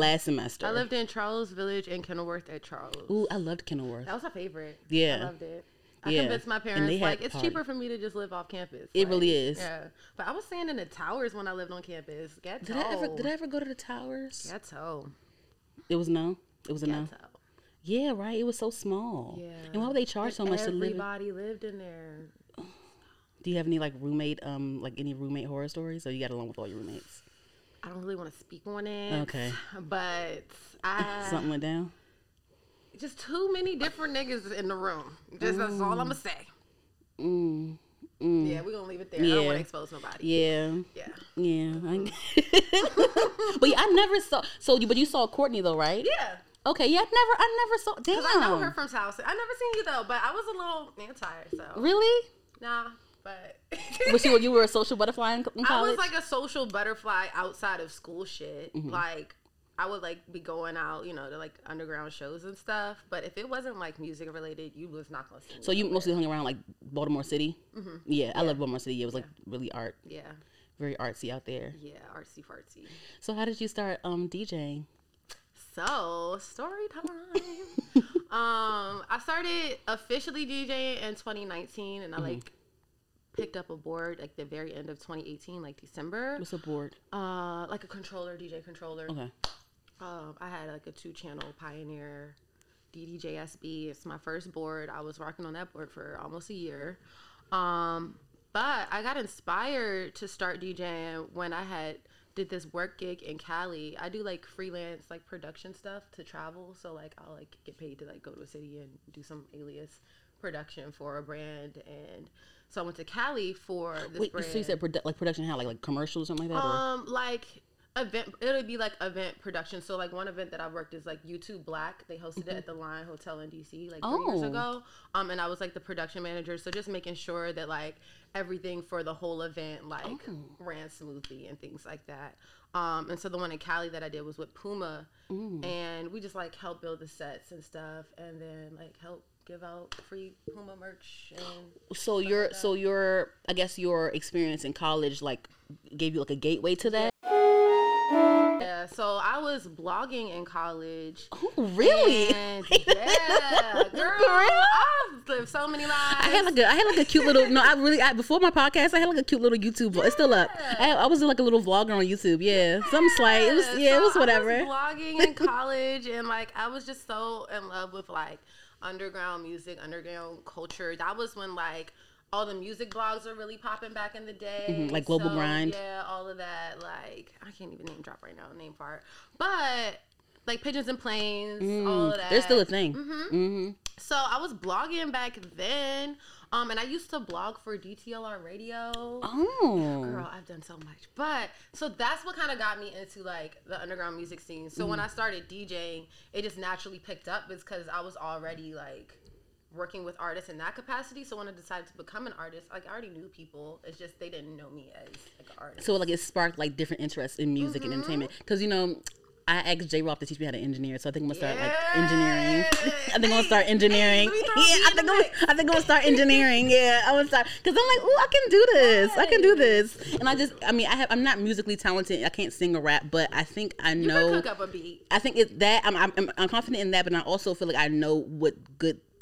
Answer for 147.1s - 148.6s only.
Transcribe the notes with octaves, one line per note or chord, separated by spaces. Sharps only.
G#4 F#5
A#5
D4 E4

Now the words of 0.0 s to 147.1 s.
last semester. I lived in Charles Village and Kenilworth at Charles. Ooh, I loved Kenilworth. That was my favorite. Yeah. I loved it. I Yeah. convinced my parents like it's party. cheaper for me to just live off campus. It Like, really is. Yeah, but I was staying in the towers when I lived on campus. Ghetto. Did I ever did I ever go to the towers? Ghetto. It was no. It was a no. Ghetto. Yeah, right. It was so small. Yeah. And why would they charge so much to live? Everybody lived in there. Do you have any like roommate um like any roommate horror stories? Or you got along with all your roommates? I don't really want to speak on it. Okay. But I Something went down. just too many different niggas in the room. Just that's all I'm gonna mm. say. Mm. mm. Yeah, we're gonna leave it there. I don't Yeah. want to expose nobody. Yeah. Yeah. Yeah. I- mm. but yeah, I never saw. So, you, but you saw Courtney though, right? Yeah. Okay. Yeah, I never. I never saw. Damn. I know her from South. I never seen you though, but I was a little anti. So Really? nah, but Was you you were a social butterfly in, in I was like a social butterfly outside of school shit. Mm-hmm. Like I would like be going out, you know, to like underground shows and stuff. But if it wasn't like music related, you was not gonna see so you nowhere. mostly hung around like Baltimore City. Mm-hmm. Yeah, I love Baltimore City. It was like really art, yeah, very artsy out there. yeah, artsy fartsy. So how did you start um DJing? So story time. um, I started officially DJing in 2019, and I like picked up a board like the very end of 2018, like December. What's a board? Uh, like a controller, DJ controller. Okay. Um, I had like a two channel Pioneer DDJSB. It's my first board. I was working on that board for almost a year. Um, but I got inspired to start DJing when I had did this work gig in Cali. I do like freelance like production stuff to travel. So like I'll like get paid to like go to a city and do some alias production for a brand and so I went to Cali for this Wait, brand. so you said produ- like production how like like commercials or something like that? or? Um, like event. It would be like event production. So like one event that I worked is like YouTube Black. They hosted it at the LINE Hotel in DC like three years Oh. ago. Um, and I was like the production manager. So just making sure that like everything for the whole event like ran smoothly and things like that. Um, and so the one in Cali that I did was with Puma, and we just like helped build the sets and stuff, and then like help give out free Puma merch and So your so your I guess your experience in college like gave you like a gateway to that.